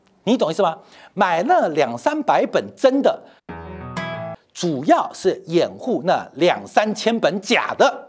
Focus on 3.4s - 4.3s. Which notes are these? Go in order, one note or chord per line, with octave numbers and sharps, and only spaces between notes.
E2
F#3
B2
E3 E4
A2